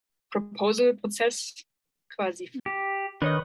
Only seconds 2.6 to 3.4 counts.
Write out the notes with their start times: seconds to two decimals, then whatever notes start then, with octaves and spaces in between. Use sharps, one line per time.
2.66 G4
3.22 D#3 D4 B4 C#5 D#5